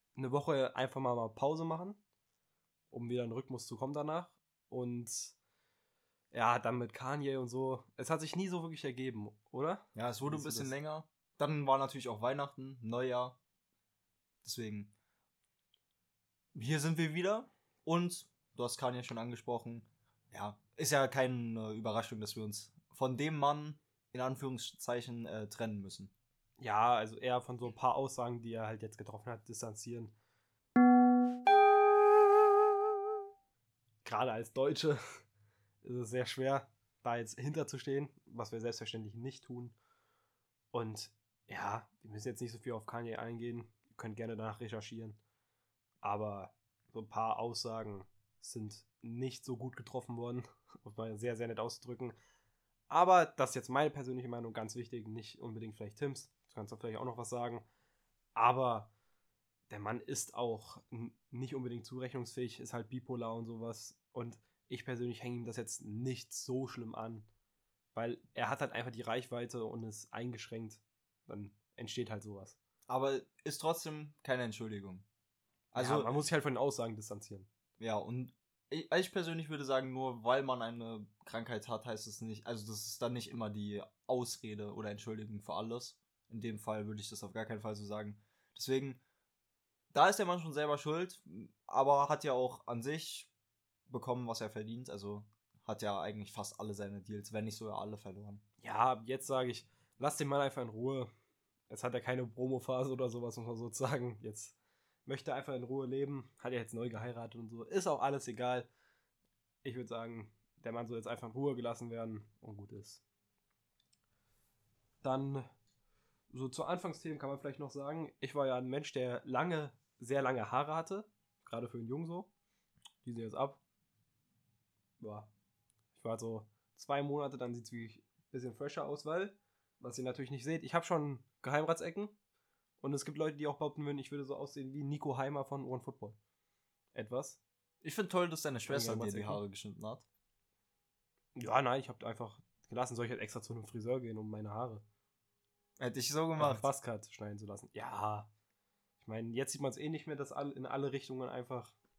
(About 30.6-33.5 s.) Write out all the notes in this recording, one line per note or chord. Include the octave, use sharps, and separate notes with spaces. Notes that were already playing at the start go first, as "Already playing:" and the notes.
B3
G#4 G5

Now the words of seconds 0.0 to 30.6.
eine Woche einfach mal, Pause machen, um wieder in Rhythmus zu kommen danach. Und ja, dann mit Kanye und so. Es hat sich nie so wirklich ergeben, oder? Ja, es wurde ein bisschen das? länger. Dann war natürlich auch Weihnachten, Neujahr. Deswegen. Hier sind wir wieder. Und du hast Kanye schon angesprochen. Ja, ist ja keine Überraschung, dass wir uns von dem Mann in Anführungszeichen äh, trennen müssen. Ja, also eher von so ein paar Aussagen, die er halt jetzt getroffen hat, distanzieren.